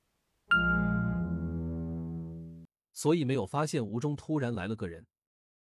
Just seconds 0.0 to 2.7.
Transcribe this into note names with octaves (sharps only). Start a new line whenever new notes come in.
A#1 F3 G#3 F6
E2